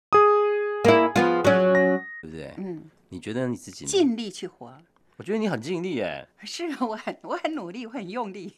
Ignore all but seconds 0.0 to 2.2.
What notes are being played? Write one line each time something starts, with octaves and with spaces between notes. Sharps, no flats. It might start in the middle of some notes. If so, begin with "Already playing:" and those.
G#4 D#6
A#3 E4
F3 B3 F4
F#3 C#4
A#6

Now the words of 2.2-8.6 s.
不对？嗯，你觉得你自己？尽力去活。我觉得你很尽力哎，是啊， 我很我很努力，我很用力。